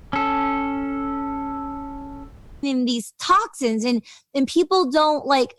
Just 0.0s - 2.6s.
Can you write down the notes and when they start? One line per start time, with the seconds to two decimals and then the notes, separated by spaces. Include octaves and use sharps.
0.13 C#4 A4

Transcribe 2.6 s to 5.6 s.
them these toxins and and people don't like